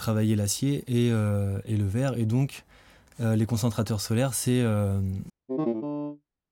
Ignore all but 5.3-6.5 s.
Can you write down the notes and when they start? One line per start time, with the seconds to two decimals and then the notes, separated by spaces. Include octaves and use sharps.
5.49 C3
5.57 D#3
5.66 A#2
5.74 A2
5.82 D3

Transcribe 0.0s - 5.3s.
l'acier et, et, le verre, et donc les concentrateurs solaires, c'est